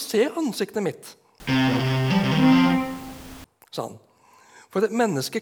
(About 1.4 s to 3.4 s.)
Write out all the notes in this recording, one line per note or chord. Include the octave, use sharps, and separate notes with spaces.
C3
A#2
C3
F3 G3
C3
D#3
C4
F3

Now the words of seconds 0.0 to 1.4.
se ansiktet mitt,